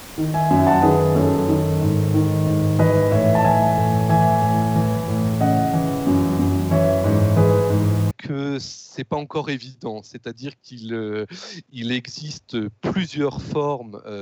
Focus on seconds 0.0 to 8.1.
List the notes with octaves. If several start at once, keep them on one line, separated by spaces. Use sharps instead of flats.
D#3
E5 G#5
F#2 E5 G#5
F#5 A5
D#3 G#4 B4
F#2 A4 C#5
D#3
G#2
D#3
G#2
E3 B4 D#5
A2 C#5 E5
A5
E3 E5 G#5
A2
E3 E5 G#5
A2
E3
A2
C#3 D#5 F#5
E3
F#2
F#2
E3 C#5 E5
G#2
E3 G#4 B4
G#2